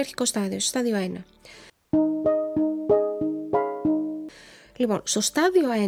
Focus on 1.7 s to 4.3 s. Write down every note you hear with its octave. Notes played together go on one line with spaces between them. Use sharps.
D#4
G#4 D#5
D#4
G#4 D#5
D#4
G#4 C#5 F5 B5
D#4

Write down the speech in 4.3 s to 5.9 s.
Λοιπόν, στο στάδιο